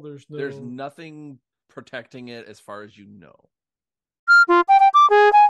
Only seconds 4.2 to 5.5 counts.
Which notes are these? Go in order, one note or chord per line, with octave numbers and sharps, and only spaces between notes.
F6
F4
G5
G5
D6
G#4
G#5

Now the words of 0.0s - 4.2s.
There's no. There's nothing protecting it as far as you know.